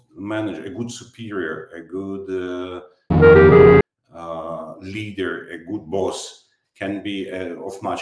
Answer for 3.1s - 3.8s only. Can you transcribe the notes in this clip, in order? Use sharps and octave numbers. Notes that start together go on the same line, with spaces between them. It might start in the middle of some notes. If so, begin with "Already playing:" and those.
Already playing: G1 F2 D#3
A#4
G4
F1 F2 C#3 G#4